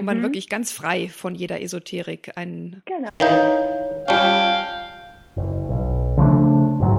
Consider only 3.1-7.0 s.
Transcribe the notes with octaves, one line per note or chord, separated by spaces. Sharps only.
D#3 E3 D#4 C#5 F5 G6
G3 C#4 F4 F5 G5 A5 G7
F#1
B1
C#3 F3 A3 D4
F#1 G#2 F#3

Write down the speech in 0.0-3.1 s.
man wirklich ganz frei von jeder Esoterik einen genau.